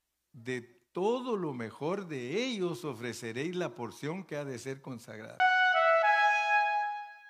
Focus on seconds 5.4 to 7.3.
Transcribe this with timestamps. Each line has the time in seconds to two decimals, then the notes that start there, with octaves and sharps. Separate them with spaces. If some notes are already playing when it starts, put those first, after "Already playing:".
Already playing: F#5
5.74 E5
6.04 G#5